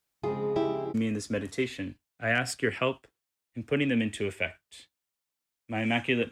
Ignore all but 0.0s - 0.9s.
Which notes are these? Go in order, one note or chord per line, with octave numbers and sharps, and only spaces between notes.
C#3 F3 G#3 C4 F4 G#4
E4 G4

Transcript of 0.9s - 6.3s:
me in this meditation. I ask your help in putting them into effect. My Immaculate